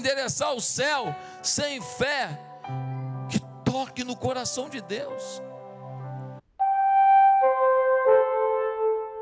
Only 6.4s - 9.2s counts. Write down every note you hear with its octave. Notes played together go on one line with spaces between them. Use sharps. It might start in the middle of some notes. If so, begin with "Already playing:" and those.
G5
C5
A4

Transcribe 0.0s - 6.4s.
endereçar o céu sem fé que toque no coração de Deus.